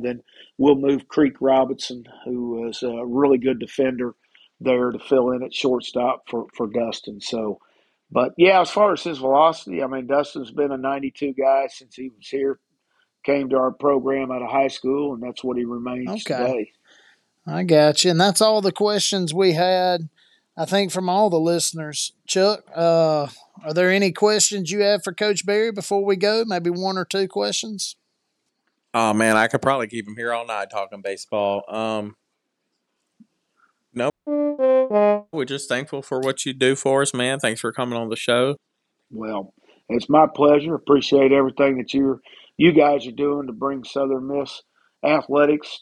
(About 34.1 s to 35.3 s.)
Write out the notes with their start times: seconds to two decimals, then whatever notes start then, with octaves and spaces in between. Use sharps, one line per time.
34.27 D4
34.59 C4
34.91 G#3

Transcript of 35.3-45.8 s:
we're just thankful for what you do for us, man. Thanks for coming on the show. Well, it's my pleasure. Appreciate everything that you're you guys are doing to bring Southern Miss athletics